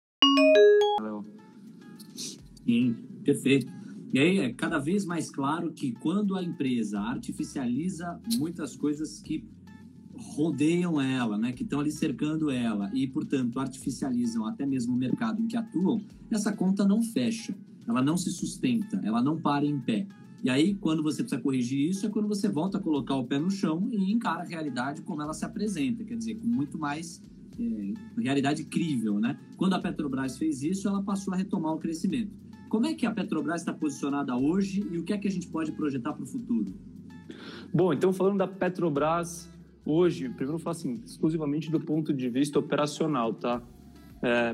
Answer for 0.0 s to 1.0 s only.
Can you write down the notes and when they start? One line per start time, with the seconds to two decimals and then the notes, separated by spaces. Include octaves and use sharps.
0.22 C#4
0.37 D#5
0.55 G#4
0.81 G#5